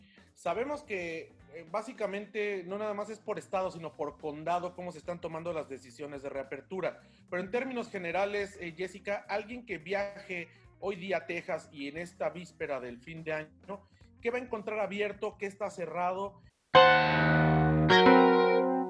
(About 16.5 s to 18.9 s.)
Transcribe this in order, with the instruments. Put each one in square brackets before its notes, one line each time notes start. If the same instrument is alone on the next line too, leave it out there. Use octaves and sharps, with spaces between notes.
[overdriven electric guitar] D#2 A5 [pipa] C5 [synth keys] F#5
[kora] F#3 [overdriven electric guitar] A#4 [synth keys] G6 G#6 A#6
[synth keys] C4 [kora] B4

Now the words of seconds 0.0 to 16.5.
Sabemos que eh, básicamente no nada más es por estado, sino por condado cómo se están tomando las decisiones de reapertura. Pero en términos generales, eh, Jessica, alguien que viaje hoy día Texas y en esta víspera del fin de año, ¿qué va a encontrar abierto? ¿Qué está cerrado?